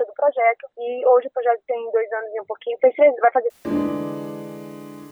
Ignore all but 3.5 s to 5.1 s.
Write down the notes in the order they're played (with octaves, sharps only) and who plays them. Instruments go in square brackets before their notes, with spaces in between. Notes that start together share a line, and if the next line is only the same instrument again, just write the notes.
[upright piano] D3 E3 G#3 D4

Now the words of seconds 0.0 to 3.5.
do projeto e hoje o projeto tem dois anos e um pouquinho, três, vai fazer